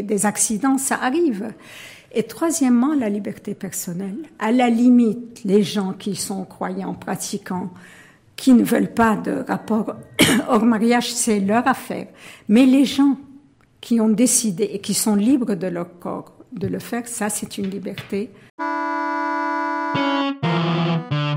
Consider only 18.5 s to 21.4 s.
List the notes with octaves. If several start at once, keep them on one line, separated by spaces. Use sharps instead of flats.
D4 E4
C#4
E3 F3 A#4 F5
B3
D3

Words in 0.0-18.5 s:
des accidents, ça arrive. Et troisièmement, la liberté personnelle. À la limite, les gens qui sont croyants, pratiquants, qui ne veulent pas de rapport hors mariage, c'est leur affaire. Mais les gens qui ont décidé et qui sont libres de leur corps de le faire, ça c'est une liberté